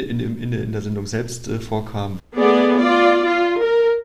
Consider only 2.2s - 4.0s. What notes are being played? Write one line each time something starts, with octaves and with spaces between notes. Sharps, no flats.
A3 B3 G#4 D5
F4 D5
F4
A#4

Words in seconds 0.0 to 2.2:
in, in, in, der Sendung selbst äh, vorkam,